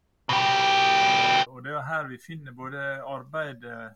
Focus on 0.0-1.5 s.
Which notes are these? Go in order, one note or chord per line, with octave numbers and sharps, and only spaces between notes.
B2 G4